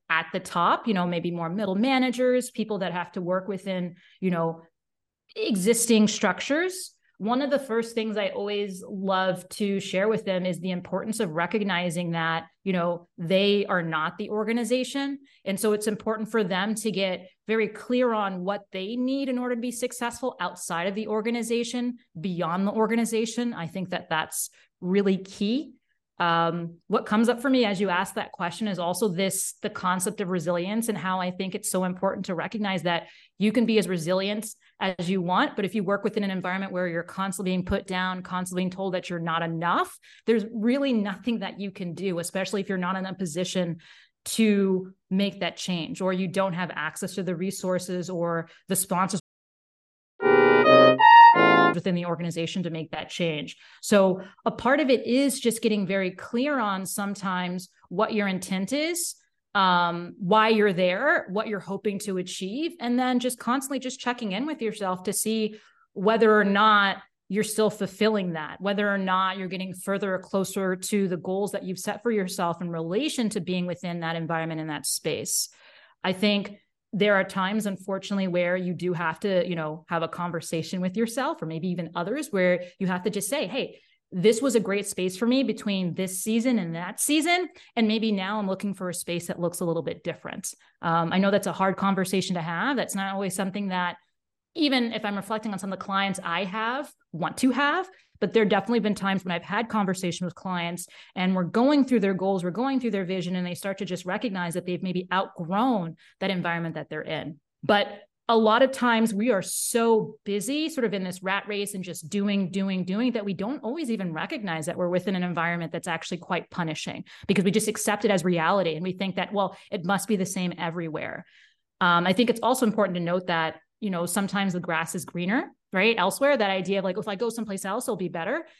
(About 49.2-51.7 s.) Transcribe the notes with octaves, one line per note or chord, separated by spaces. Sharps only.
D#2 B2 G4 G#4 A#4 B4
B1 C3 C#5 D#5
A5 A#5
A1 E2 F4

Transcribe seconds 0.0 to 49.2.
at the top, you know, maybe more middle managers, people that have to work within, you know, existing structures, one of the first things I always love to share with them is the importance of recognizing that, you know, they are not the organization. And so it's important for them to get very clear on what they need in order to be successful outside of the organization, beyond the organization. I think that that's really key. Um, what comes up for me as you ask that question is also this the concept of resilience and how I think it's so important to recognize that you can be as resilient as you want. But if you work within an environment where you're constantly being put down, constantly being told that you're not enough, there's really nothing that you can do, especially if you're not in a position to make that change or you don't have access to the resources or the sponsors